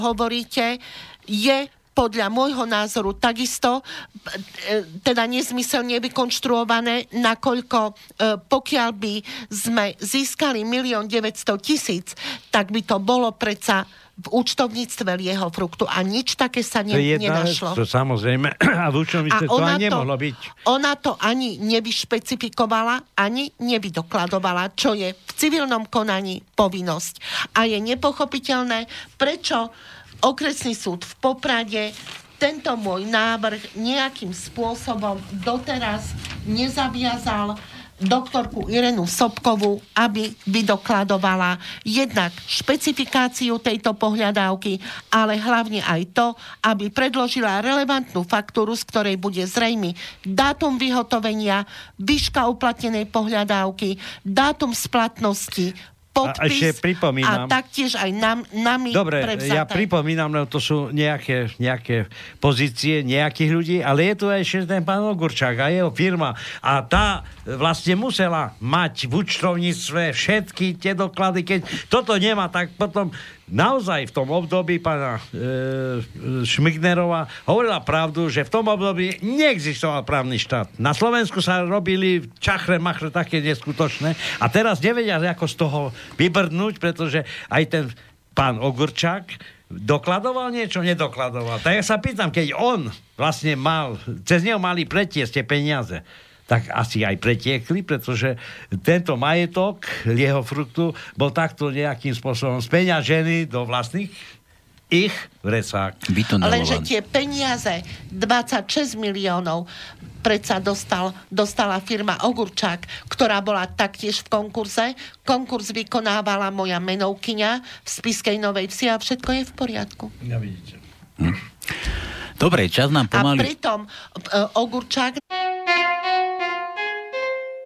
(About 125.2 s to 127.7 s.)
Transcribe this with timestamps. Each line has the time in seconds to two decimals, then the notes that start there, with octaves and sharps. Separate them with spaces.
125.30 F#4
125.67 F4
126.03 F#4
126.40 F4
126.77 G#4
127.13 C5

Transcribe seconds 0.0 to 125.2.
hovoríte, je podľa môjho názoru takisto e, teda nezmyselne vykonštruované, nakoľko e, pokiaľ by sme získali milión 900 tisíc, tak by to bolo predsa v účtovníctve lieho fruktu a nič také sa ne, to je nenašlo. To samozrejme. A v účtovníctve to ani nemohlo byť. Ona to ani nevyšpecifikovala, ani nevydokladovala, čo je v civilnom konaní povinnosť. A je nepochopiteľné, prečo okresný súd v Poprade tento môj návrh nejakým spôsobom doteraz nezaviazal doktorku Irenu Sobkovú, aby vydokladovala jednak špecifikáciu tejto pohľadávky, ale hlavne aj to, aby predložila relevantnú faktúru, z ktorej bude zrejmy dátum vyhotovenia, výška uplatnenej pohľadávky, dátum splatnosti, podpis a, ešte pripomínam. a taktiež aj nám, nami Dobre, prevzaté. ja pripomínam, no to sú nejaké, nejaké pozície nejakých ľudí, ale je tu aj ešte ten pán Ogurčák a jeho firma a tá vlastne musela mať v účtovníctve všetky tie doklady, keď toto nemá, tak potom naozaj v tom období pána e, Šmignerova hovorila pravdu, že v tom období neexistoval právny štát. Na Slovensku sa robili čachre, machre také neskutočné a teraz nevedia, ako z toho vybrdnúť, pretože aj ten pán Ogurčák dokladoval niečo, nedokladoval. Tak ja sa pýtam, keď on vlastne mal, cez neho mali pretiesť tie peniaze, tak asi aj pretiekli, pretože tento majetok jeho fruktu bol takto nejakým spôsobom speňažený do vlastných ich vrecák. Lenže tie peniaze, 26 miliónov, predsa dostal, dostala firma Ogurčák, ktorá bola taktiež v konkurze. Konkurs vykonávala moja menovkyňa v Spiskej Novej Vsi a všetko je v poriadku. Ja vidíte. Hm. Dobre, čas nám pomaly... A pritom e, Ogurčák